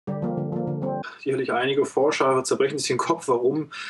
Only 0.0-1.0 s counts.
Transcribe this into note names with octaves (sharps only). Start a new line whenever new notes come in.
D3 G3 G4
F3 A#3
D3
F3 A#3
D3
G3 C4